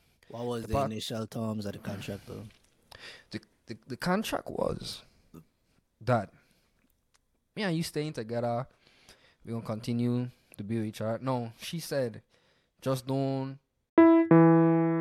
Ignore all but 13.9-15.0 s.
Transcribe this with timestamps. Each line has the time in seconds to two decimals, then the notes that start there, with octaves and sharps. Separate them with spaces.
13.98 E4
14.31 E3